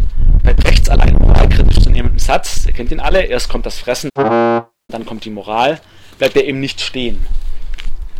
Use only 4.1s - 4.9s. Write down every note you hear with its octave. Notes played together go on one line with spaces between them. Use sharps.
C#3
A2
A#2